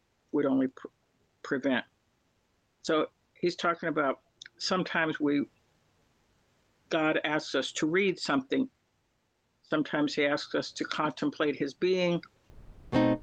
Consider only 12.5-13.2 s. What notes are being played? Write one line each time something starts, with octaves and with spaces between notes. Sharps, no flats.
B2 A3 C4 D#4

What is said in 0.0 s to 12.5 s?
would only pr- prevent. So he's talking about sometimes we, God asks us to read something. Sometimes he asks us to contemplate his being.